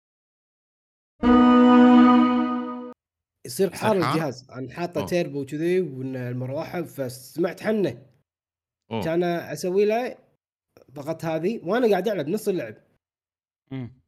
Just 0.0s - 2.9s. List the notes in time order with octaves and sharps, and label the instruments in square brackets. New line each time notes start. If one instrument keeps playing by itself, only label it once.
[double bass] B3 D#4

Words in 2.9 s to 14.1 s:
يصير حار؟ الجهاز أنا حاطة. تيربو وكذي والمروحة فسمعت حنه. كان أسوي له ضغطت هذه وأنا قاعد ألعب نص اللعب. مم.